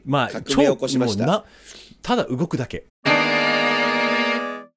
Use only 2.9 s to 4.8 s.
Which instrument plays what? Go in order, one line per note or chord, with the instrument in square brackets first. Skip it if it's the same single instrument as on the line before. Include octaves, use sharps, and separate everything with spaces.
[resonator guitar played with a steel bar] D#3 D4 [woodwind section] E3 B3 D5 [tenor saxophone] G#3 [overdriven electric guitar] A#3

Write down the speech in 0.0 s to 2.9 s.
まあ、革命を起こしました。ただ動くだけ。